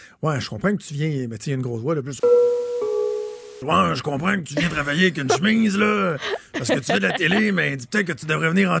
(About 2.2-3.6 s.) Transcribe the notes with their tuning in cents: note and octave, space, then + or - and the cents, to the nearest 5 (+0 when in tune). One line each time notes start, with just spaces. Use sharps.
B4 -35
G#4 +25